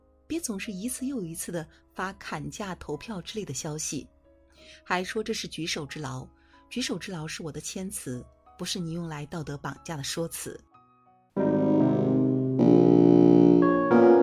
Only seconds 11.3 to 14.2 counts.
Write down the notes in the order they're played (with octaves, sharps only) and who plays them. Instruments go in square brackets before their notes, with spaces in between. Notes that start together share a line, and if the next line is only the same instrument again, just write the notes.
[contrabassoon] G#1 [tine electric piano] G3 D#4
[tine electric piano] C3
[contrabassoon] A#1
[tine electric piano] C#5
[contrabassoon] A#2 [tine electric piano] B3 C#4 A#4